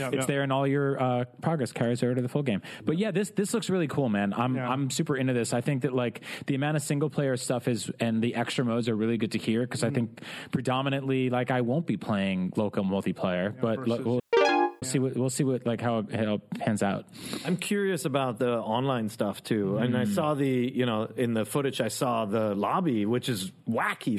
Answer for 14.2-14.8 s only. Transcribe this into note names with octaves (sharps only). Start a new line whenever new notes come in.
D4 F4 G4 A#4 G#5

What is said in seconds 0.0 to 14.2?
Yeah, it's yeah. there, and all your uh, progress carries over to the full game. But yeah, this this looks really cool, man. I'm Yeah. I'm super into this. I think that like the amount of single player stuff is and the extra modes are really good to hear because Mm-hmm. I think predominantly like I won't be playing local multiplayer, but versus, look, we'll yeah.